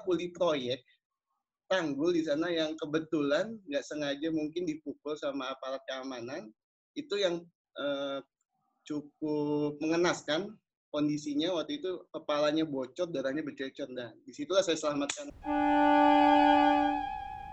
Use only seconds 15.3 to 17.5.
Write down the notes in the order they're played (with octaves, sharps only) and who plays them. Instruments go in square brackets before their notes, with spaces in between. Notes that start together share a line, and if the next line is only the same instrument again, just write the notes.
[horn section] D4 [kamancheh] G5 G#5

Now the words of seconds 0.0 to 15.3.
kuli proyek tanggul di sana yang kebetulan nggak sengaja mungkin dipukul sama aparat keamanan itu yang eh, cukup mengenaskan kondisinya waktu itu kepalanya bocor darahnya bercocor dan di situlah saya selamatkan